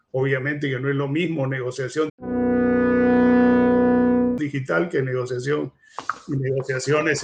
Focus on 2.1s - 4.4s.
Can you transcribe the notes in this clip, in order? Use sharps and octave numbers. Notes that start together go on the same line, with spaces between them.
B1 F#2 B3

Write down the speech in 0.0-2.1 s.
obviamente que no es lo mismo negociación